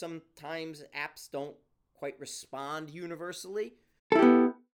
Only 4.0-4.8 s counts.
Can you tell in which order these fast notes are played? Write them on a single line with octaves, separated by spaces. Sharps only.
A4 E4 G4 B3